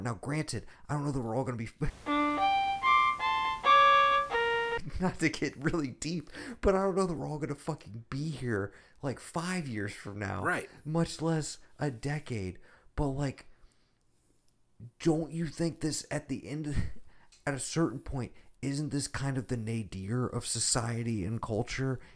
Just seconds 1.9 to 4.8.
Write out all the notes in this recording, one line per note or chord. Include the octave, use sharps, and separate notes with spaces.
D4
G5
C6 D6
A5 C6
C#5 D6
A#4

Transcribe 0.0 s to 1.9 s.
Now granted i don't know that we're all gonna be